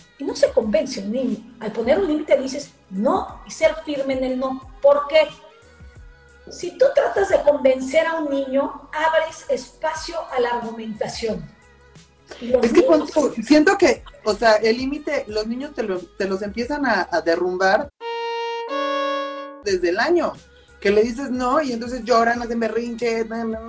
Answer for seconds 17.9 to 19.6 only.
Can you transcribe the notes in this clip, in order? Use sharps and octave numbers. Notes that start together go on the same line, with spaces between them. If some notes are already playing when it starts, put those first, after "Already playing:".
A#4
D4 C#5